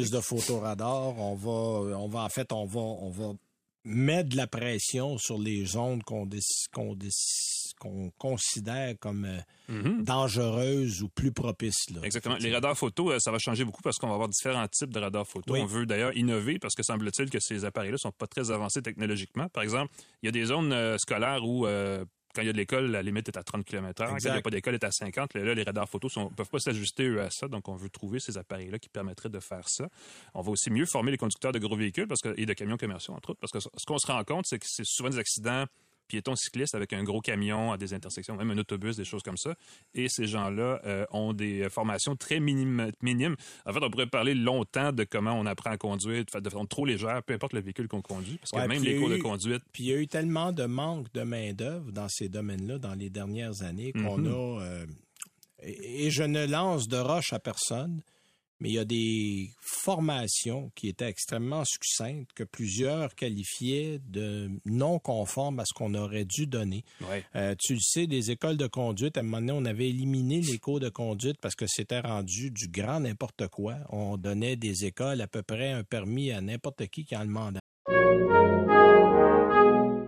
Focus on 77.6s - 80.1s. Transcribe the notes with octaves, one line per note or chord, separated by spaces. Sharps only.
A#1 A#2 F#3 C#5
F#2 F3 G#3 A#4
G#1 F#2 D#3 F#3 G#4
D#2 D#3 G#3
B1 B2 G#3 G#4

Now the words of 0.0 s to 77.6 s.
plus de photoradars. On va, on va, en fait, on va, on va mettre de la pression sur les zones qu'on déc- qu'on déc- qu'on considère comme euh, dangereuses ou plus propices. Là. Exactement. Les radars photo, euh, ça va changer beaucoup parce qu'on va avoir différents types de radars photo. Oui. On veut d'ailleurs innover parce que semble-t-il que ces appareils-là sont pas très avancés technologiquement. Par exemple, il y a des zones euh, scolaires où euh, quand il y a de l'école, la limite est à 30 km heure. Quand il n'y a pas d'école, elle est à 50. Là, les radars photos ne peuvent pas s'ajuster eux à ça. Donc, on veut trouver ces appareils-là qui permettraient de faire ça. On va aussi mieux former les conducteurs de gros véhicules parce que, et de camions commerciaux, entre autres. Parce que ce qu'on se rend compte, c'est que c'est souvent des accidents piétons cyclistes avec un gros camion à des intersections, même un autobus, des choses comme ça. Et ces gens-là euh, ont des formations très minimes, minimes. En fait, on pourrait parler longtemps de comment on apprend à conduire de fa- de façon trop légère, peu importe le véhicule qu'on conduit, parce que Ouais, même les cours de conduite, Puis il y a eu tellement de manque de main-d'œuvre dans ces domaines-là dans les dernières années qu'on Mhm. a. euh, et, et je ne lance de roche à personne, mais il y a des formations qui étaient extrêmement succinctes que plusieurs qualifiaient de non conformes à ce qu'on aurait dû donner. Ouais. Euh, tu le sais, des écoles de conduite, à un moment donné, on avait éliminé les cours de conduite parce que c'était rendu du grand n'importe quoi. On donnait des écoles à peu près un permis à n'importe qui qui en demandait